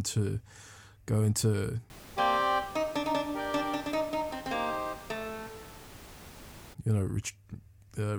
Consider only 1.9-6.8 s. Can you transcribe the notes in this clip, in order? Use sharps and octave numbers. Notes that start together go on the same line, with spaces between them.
A#3 C4 G4 D5 G5
D#4
D4
D#4
D4
G4 A#4 D5 G5
D4
D4
D4
D#4
D#4
C4
C4
A#3 D#4 G4 C5
A3